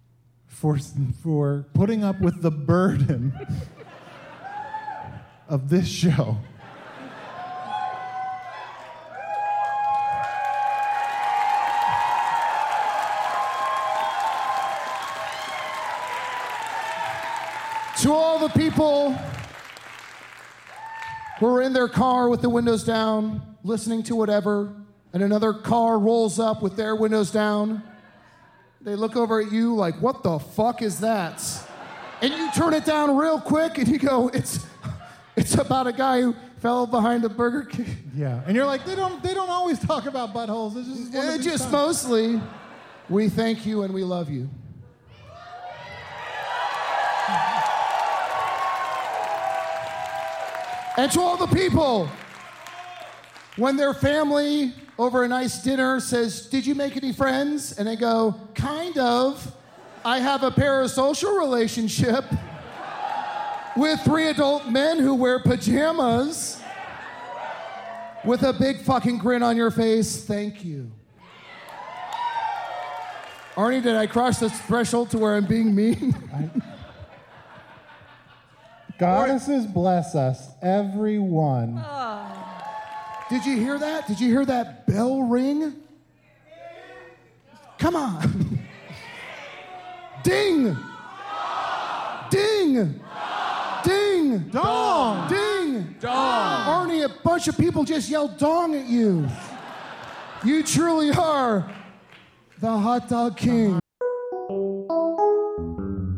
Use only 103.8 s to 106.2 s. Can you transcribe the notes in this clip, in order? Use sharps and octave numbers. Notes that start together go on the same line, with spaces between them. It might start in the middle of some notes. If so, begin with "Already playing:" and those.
B4
F#4
G3
E4
G#4
E2
G2
F#2